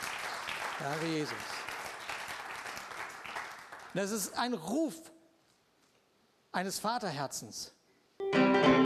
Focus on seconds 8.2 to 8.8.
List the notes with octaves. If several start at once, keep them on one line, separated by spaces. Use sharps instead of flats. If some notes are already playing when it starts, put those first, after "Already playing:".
Already playing: G4
E3 G3 C4
G4
E3 G3 C4 A4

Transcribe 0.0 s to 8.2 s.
Danke, Jesus. Das ist ein Ruf eines Vaterherzens,